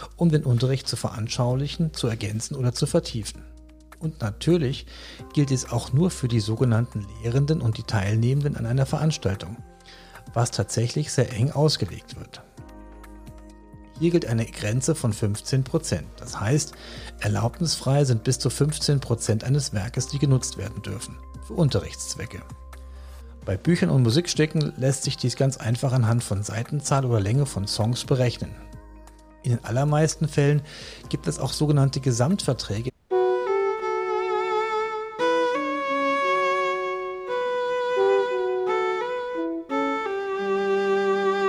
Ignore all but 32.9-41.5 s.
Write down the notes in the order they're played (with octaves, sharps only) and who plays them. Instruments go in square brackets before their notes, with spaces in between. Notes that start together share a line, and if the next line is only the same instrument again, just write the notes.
[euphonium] F#4 [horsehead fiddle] B4
[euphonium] G4 [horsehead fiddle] A4
[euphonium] F#4 [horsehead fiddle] A4
[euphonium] E4 [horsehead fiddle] B4
[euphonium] D4 [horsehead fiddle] C#5
[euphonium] C#4
F#4
[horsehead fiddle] B4
[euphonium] G4
F#4
[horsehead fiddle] A4
B4
[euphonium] E4
[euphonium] C#4 [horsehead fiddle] A4
[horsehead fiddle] G4
[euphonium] G3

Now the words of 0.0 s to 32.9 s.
um den Unterricht zu veranschaulichen, zu ergänzen oder zu vertiefen. Und natürlich gilt es auch nur für die sogenannten Lehrenden und die Teilnehmenden an einer Veranstaltung, was tatsächlich sehr eng ausgelegt wird. Hier gilt eine Grenze von 15%. Das heißt, erlaubnisfrei sind bis zu 15% eines Werkes, die genutzt werden dürfen, für Unterrichtszwecke. Bei Büchern und Musikstücken lässt sich dies ganz einfach anhand von Seitenzahl oder Länge von Songs berechnen. In den allermeisten Fällen gibt es auch sogenannte Gesamtverträge